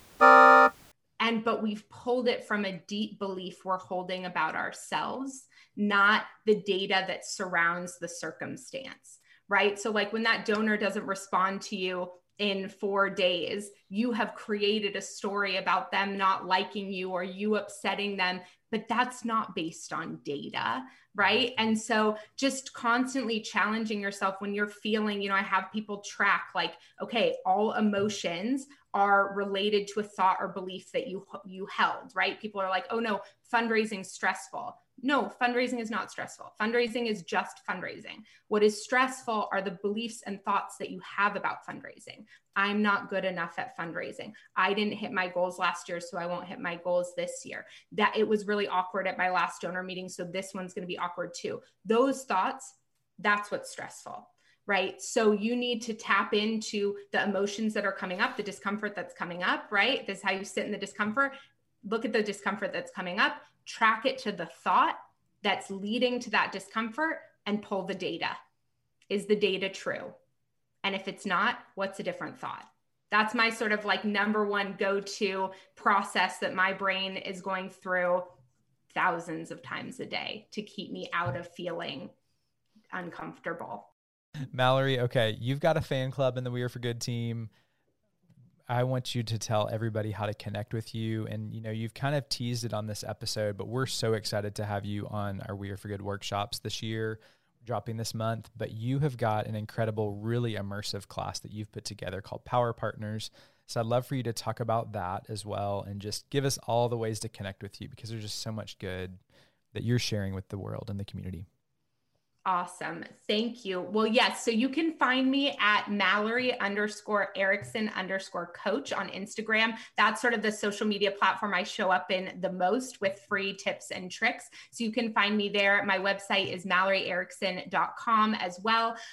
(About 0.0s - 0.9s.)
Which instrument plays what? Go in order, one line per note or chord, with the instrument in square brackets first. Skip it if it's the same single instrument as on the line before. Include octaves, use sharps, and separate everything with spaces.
[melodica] C4 A#4 D5 D#6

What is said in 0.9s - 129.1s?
and but we've pulled it from a deep belief we're holding about ourselves not the data that surrounds the circumstance, right? So, like when that donor doesn't respond to you in four days, you have created a story about them not liking you or you upsetting them but that's not based on data, right? And so just constantly challenging yourself when you're feeling, you know, I have people track like, okay, all emotions are related to a thought or belief that you you held, right? People are like, "Oh no, fundraising stressful." No, fundraising is not stressful. Fundraising is just fundraising. What is stressful are the beliefs and thoughts that you have about fundraising. I'm not good enough at fundraising. I didn't hit my goals last year, so I won't hit my goals this year. That it was really awkward at my last donor meeting, so this one's going to be awkward too. Those thoughts, that's what's stressful right? So you need to tap into the emotions that are coming up, the discomfort that's coming up, right? This is how you sit in the discomfort. Look at the discomfort that's coming up, track it to the thought that's leading to that discomfort, and pull the data. Is the data true? And if it's not, what's a different thought? That's my sort of like number one go to process that my brain is going through thousands of times a day to keep me out of feeling uncomfortable. Mallory, okay, you've got a fan club in the We Are for Good team. I want you to tell everybody how to connect with you. And, you know, you've kind of teased it on this episode, but we're so excited to have you on our We Are for Good workshops this year, dropping this month. But you have got an incredible, really immersive class that you've put together called Power Partners. So I'd love for you to talk about that as well and just give us all the ways to connect with you because there's just so much good that you're sharing with the world and the community. Awesome. Thank you. Well, yes. So you can find me at Mallory underscore Erickson underscore coach on Instagram. That's sort of the social media platform I show up in the most with free tips and tricks. So you can find me there. My website is malloryerickson.com as well.